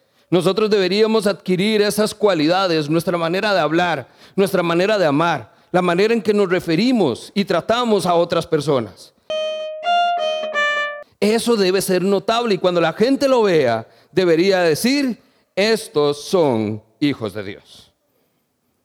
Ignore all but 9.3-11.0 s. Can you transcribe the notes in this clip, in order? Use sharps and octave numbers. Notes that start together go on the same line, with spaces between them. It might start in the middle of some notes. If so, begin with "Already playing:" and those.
Already playing: D#5
F5
D#5
D5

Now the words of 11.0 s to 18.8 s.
Eso debe ser notable y cuando la gente lo vea, debería decir, estos son hijos de Dios.